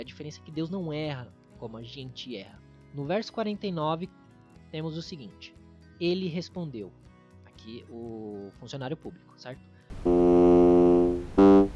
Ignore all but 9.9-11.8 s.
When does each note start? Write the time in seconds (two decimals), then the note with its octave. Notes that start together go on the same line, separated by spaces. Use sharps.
10.06 F2
11.38 G2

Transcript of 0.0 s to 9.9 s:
A diferença é que Deus não erra como a gente erra. No verso 49 temos o seguinte: Ele respondeu, aqui o funcionário público, certo?